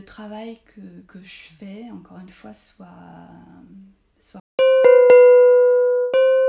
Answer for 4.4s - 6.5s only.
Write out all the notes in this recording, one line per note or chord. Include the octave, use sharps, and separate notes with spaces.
C5
B4
B4
C5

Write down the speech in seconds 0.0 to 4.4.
travail que, que je fais, encore une fois, soit, soit